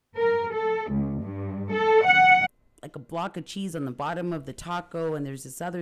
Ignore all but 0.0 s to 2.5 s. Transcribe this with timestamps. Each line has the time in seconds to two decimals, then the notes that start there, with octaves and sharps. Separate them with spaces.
0.16 A#4
0.53 A4
0.91 C#2
1.21 G2
1.71 A4
2.05 F#5